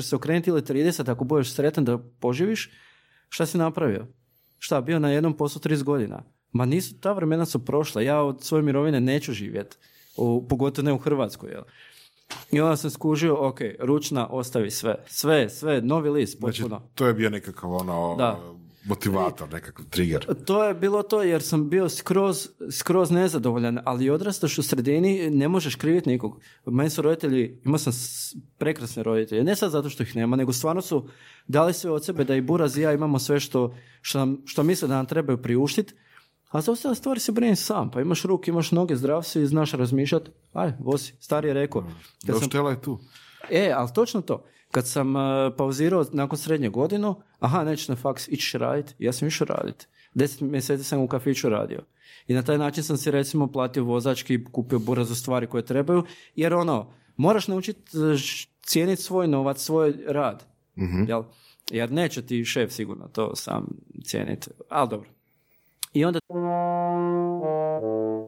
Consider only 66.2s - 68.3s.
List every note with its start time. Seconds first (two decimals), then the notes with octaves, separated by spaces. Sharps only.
66.32 F3
67.41 D#3
67.79 A2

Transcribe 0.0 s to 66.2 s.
se okrenuti ili 30 ako budeš sretan da poživiš. Šta si napravio? Šta, bio na jednom poslu 30 godina? Ma nisu, ta vremena su prošla. Ja od svoje mirovine neću živjeti. Pogotovo ne u Hrvatskoj, jel? I onda sam skužio, ok, ručna, ostavi sve. Sve, sve, novi list, Znači, potpuno. to je bio nekakav ono, Da. motivator, nekakav trigger. To je bilo to jer sam bio skroz, skroz nezadovoljan, ali odrastaš u sredini, ne možeš kriviti nikog. Meni su roditelji, imao sam prekrasne roditelje, ne sad zato što ih nema, nego stvarno su dali sve od sebe da i Buraz i ja imamo sve što, što, nam, što misle da nam trebaju priuštiti, a za ostale stvari se brini sam, pa imaš ruke, imaš noge, zdrav si, znaš razmišljati, aj, vozi, stari je rekao. Kad Da sam- štela je tu. E, ali točno to. Kad sam uh, pauzirao nakon srednje godinu, aha, nećeš na faks, ićeš raditi. Ja sam išao raditi. Deset mjeseci sam u kafiću radio. I na taj način sam si recimo platio vozački, kupio burazu stvari koje trebaju, jer ono, moraš naučiti cijeniti svoj novac, svoj rad. Jel? Jer neće ti šef sigurno to sam cijeniti. Ali dobro. I onda